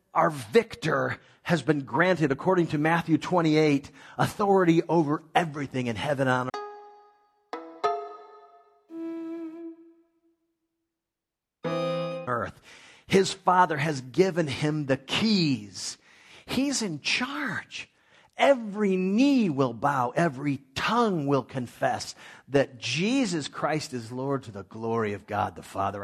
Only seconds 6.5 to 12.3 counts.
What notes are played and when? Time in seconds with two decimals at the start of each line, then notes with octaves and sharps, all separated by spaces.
6.54 G#4
7.53 E3
7.84 G#4 A4 F5
8.91 E4
11.64 E3 C4 D#6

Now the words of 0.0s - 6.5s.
our victor has been granted, according to Matthew 28, authority over everything in heaven and